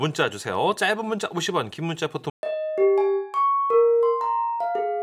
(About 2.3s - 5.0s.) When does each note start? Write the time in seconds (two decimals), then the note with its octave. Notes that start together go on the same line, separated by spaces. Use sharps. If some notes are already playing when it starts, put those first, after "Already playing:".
2.43 D#5
2.78 G4
2.98 G#5
3.34 C#6
3.70 A#4
4.03 C6
4.21 A#5
4.60 F5
4.75 G#4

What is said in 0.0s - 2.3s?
문자 주세요. 짧은 문자 50원, 긴 문자, 포토